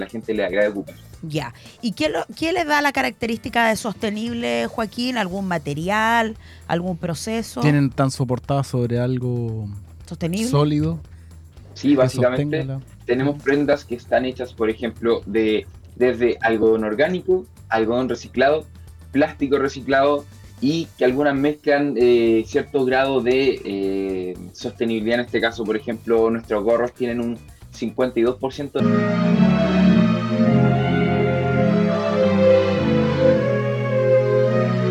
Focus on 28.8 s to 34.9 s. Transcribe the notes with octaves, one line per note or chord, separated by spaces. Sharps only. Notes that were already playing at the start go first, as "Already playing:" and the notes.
Already playing: A#2 F3 G#3 D#5
D#2 D3 F#3 A3 E5
D#5
A#2 F3 A3 D#5
E2 C3 F3 G#3 F5
F#5
F2 C3 F3 G#3 F5
G#2 F3 G#3 E5
D5
G2 E3 G3 C5
B4
F2 C#3 E3 A3
C5
B2 G#3 C#5
B2 G#3 C5
B2 F#3 A3 D#5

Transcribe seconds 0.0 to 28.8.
a la gente le agrade ocupar. Ya. ¿Y qué, lo- qué le da la característica de sostenible, Joaquín? ¿Algún material? ¿Algún proceso Tienen tan soportadas sobre algo sostenible? sólido. Sí, básicamente la- tenemos prendas que están hechas, por ejemplo, de desde algodón orgánico, algodón reciclado, plástico reciclado y que algunas mezclan eh, cierto grado de eh, sostenibilidad. En este caso, por ejemplo, nuestros gorros tienen un 52%